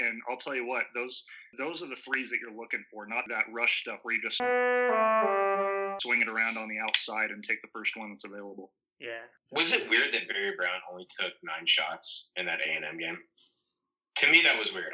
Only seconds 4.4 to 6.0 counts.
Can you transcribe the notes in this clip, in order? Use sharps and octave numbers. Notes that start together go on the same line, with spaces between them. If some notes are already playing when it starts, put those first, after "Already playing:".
Already playing: B3
A3
G3
G3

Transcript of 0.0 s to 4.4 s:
And I'll tell you what, those those are the threes that you're looking for, not that rush stuff where you just